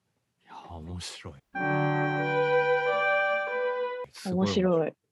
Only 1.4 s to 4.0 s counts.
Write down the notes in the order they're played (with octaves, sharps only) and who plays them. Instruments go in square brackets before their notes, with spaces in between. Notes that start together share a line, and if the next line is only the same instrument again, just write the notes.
[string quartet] D3 F#3 [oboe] G5
[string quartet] B4
D5
B4